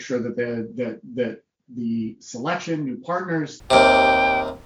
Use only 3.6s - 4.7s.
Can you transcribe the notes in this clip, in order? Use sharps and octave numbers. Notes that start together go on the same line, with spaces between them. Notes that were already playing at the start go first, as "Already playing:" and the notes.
D#2 C3 G5